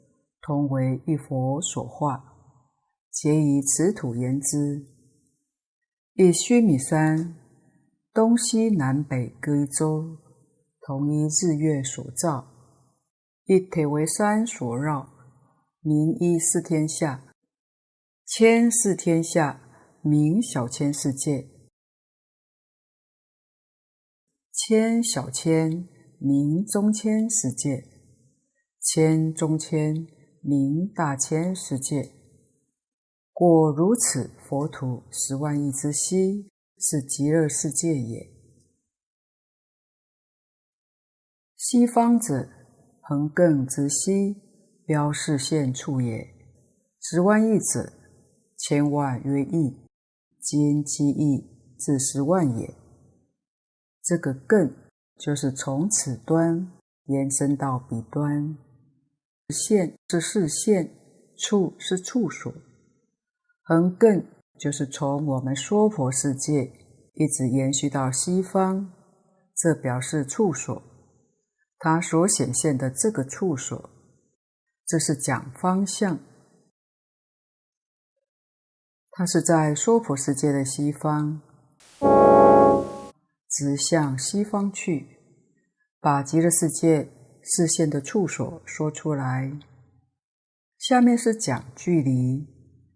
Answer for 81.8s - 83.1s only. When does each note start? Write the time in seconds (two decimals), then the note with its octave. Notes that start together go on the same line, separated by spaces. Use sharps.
82.02 C#2 G2 A3 C#4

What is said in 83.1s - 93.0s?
直向西方去，把极乐世界视线的处所说出来。下面是讲距离，